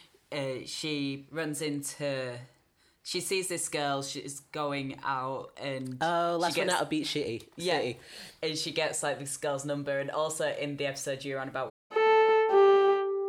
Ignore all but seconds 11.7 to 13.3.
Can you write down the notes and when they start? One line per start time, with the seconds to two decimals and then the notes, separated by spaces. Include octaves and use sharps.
11.93 A4
12.51 G4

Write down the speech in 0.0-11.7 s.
uh, she runs into. She sees this girl. She's going out, and Oh, last she one out of Beach City. Yeah, City. and she gets like this girl's number, and also in the episode you're on about